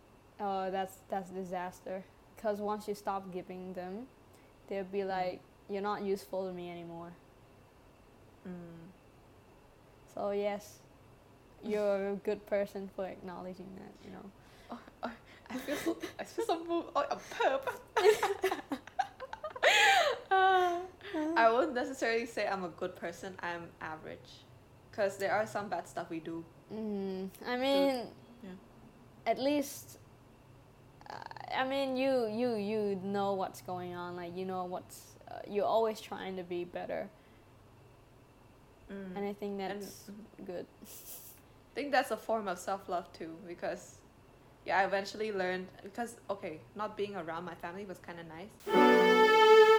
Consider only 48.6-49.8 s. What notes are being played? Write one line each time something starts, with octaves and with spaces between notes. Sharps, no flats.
F#3 B3 D4 A4